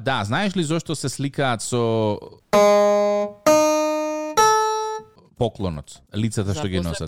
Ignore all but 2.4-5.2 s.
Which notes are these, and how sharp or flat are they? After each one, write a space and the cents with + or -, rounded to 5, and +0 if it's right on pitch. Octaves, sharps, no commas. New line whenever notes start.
G#3 -20
D#4 -25
A4 -20